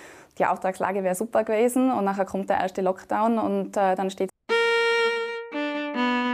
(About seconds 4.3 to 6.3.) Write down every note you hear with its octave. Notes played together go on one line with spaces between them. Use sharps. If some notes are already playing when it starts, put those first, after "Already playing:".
A#4
D4
B3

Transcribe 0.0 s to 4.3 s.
die Auftragslage wäre super gewesen und nachher kommt der erste Lockdown und äh, dann steht